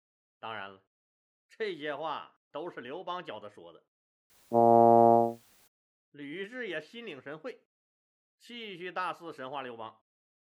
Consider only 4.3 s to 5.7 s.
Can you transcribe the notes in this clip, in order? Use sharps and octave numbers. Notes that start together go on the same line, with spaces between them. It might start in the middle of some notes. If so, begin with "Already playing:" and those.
A#2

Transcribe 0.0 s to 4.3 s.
当然了，这些话都是刘邦教他说的。